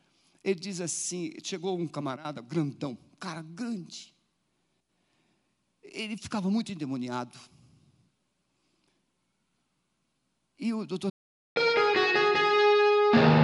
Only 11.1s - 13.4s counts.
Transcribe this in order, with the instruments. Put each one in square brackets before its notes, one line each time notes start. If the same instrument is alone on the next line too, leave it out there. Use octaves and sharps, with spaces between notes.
[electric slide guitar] A#4
G#4
F#4
G#4
G#4
D#3 A#3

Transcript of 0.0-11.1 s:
Ele diz assim: chegou um camarada grandão, cara grande. Ele ficava muito endemoniado. E o Dr.